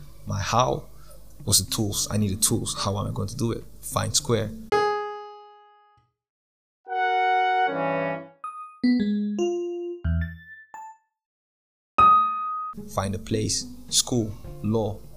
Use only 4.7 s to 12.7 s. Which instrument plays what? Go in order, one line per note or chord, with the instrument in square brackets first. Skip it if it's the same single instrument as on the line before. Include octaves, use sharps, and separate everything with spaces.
[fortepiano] G#4
[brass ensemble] F#4 A#4 F#5
G2 E3 C#4
[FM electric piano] D#6
B3
G#3
F4
E2
A6
A5
[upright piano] D#6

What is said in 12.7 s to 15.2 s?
find a place, school, law.